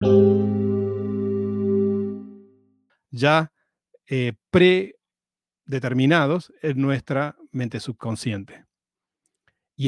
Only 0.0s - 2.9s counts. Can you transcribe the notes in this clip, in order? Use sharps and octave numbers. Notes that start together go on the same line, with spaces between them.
G#2 G#3 C4 G4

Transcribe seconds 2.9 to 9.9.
ya predeterminados en nuestra mente subconsciente. Y